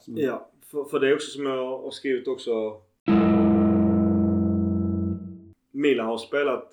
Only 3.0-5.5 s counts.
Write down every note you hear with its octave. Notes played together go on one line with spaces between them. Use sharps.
F#2 C#3 G#3 E4